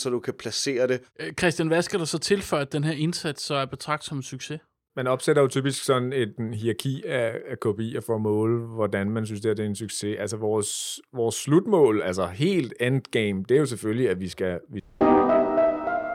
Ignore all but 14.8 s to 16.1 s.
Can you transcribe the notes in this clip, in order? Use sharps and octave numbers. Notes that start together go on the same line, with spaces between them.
B3 D#4 G4 D#5
E5
E5
F5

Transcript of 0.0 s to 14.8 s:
så du kan placere det. Øh, Christian, hvad skal der så til, for at den her indsats så er betragtet som en succes? Man opsætter jo typisk sådan et en hierarki af, af KPI'er for at måle, hvordan man synes, det, her, det er en succes. Altså vores, vores slutmål, altså helt endgame, det er jo selvfølgelig, at vi skal, vi